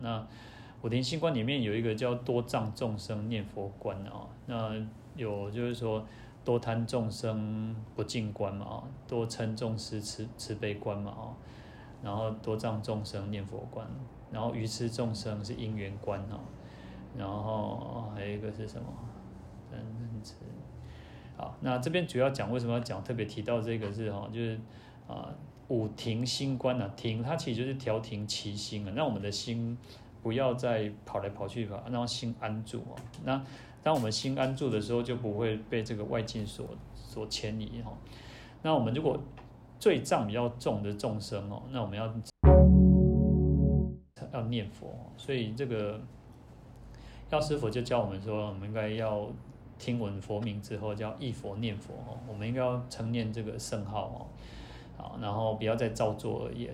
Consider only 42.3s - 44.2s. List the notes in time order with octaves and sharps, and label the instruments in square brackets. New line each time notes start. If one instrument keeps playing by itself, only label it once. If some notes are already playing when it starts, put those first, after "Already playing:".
[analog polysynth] D2 C#3 F#3